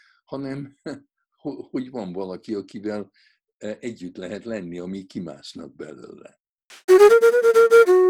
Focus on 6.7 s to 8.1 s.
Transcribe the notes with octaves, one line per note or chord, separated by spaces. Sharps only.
F#4
G#4
A#4
A#4
B4
A#4
A#4
A#4
F#4